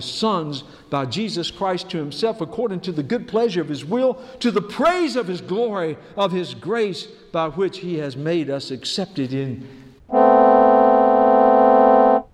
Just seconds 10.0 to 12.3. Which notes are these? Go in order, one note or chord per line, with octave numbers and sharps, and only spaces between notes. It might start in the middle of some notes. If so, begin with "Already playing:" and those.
A3 B3 C4